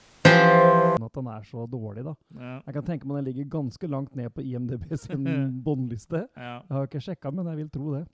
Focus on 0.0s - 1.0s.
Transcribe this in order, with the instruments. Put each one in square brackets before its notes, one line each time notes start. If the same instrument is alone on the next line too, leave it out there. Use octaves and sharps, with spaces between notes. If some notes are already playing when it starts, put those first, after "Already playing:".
[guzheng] E3 F3 F4 G4 C5